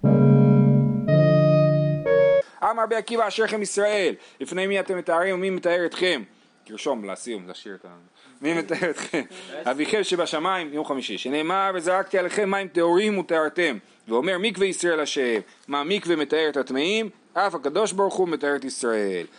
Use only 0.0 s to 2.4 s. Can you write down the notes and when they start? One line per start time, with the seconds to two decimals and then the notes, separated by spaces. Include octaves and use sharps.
0.04 C#3 G3 G#3 A#3
1.08 D3 F3 D#5
2.06 A#4 C#5